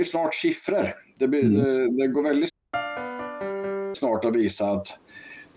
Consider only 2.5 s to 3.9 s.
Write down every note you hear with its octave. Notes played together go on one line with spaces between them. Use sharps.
D4 F5
B3
D4
G3
G3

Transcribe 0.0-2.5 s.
snart siffror. Det, blir, mm. det, det, går väldigt